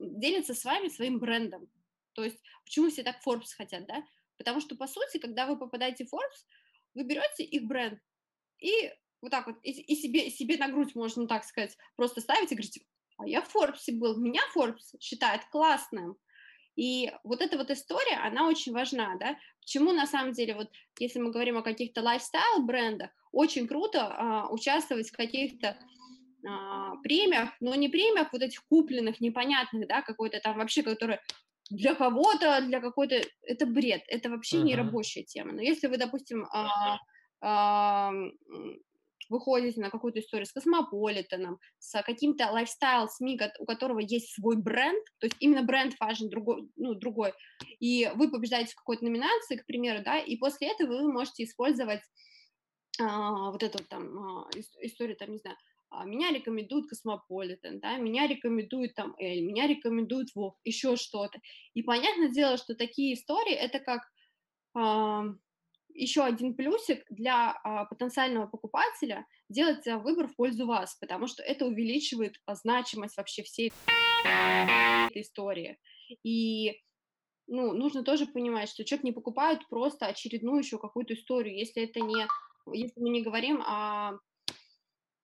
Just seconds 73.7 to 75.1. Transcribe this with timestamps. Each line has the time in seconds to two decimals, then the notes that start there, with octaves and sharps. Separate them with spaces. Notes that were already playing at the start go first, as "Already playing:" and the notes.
73.89 A#4
74.26 F#2
74.68 A#2